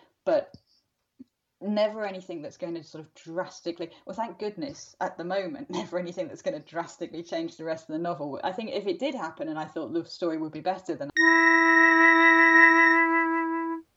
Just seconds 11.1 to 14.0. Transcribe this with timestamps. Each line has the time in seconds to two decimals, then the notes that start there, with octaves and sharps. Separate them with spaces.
11.17 E4 A#6